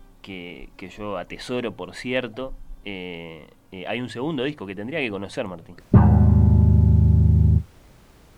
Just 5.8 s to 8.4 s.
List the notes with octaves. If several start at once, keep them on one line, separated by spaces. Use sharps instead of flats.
D#2 G#2 B2 G3